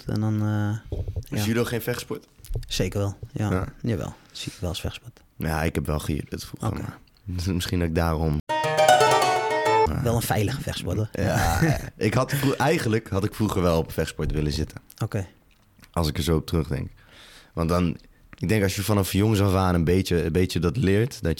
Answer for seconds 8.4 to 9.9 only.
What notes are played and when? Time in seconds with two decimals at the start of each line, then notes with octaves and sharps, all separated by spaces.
8.49 D#4
8.64 D#3
8.77 D#4 G5
8.88 F#5
8.93 F#3
9.00 A4
9.07 D#4 G4
9.21 A3 F#4
9.36 A3
9.50 D#4
9.65 A2 A4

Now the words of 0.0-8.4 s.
En dan, Is judo geen vechtsport? Zeker wel. Ja, Ja. jawel. Zie ik wel als vechtsport. Ja, ik heb wel gejudo'd vroeger. Maar misschien dat ik daarom...